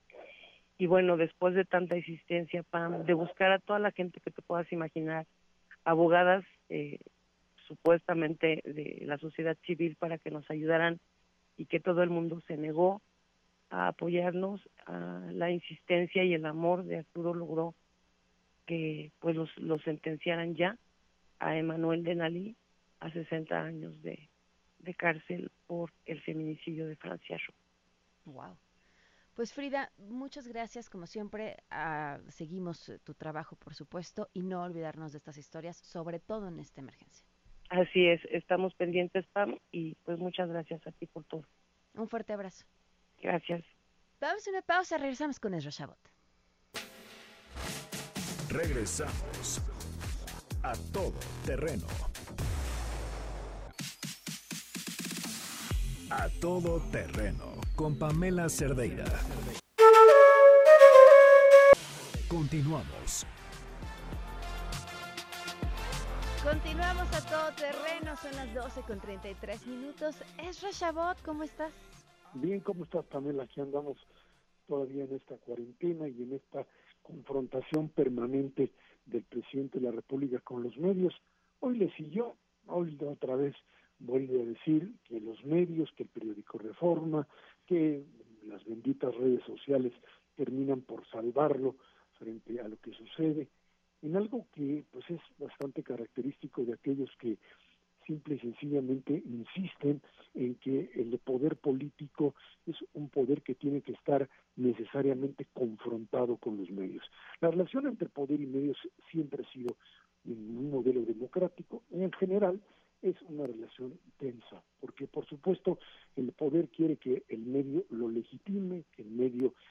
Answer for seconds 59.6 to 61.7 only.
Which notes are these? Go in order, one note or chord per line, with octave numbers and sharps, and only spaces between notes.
A4
A4
D#5
C#5
D#5
C#5
C5
D#5
C#5
C#5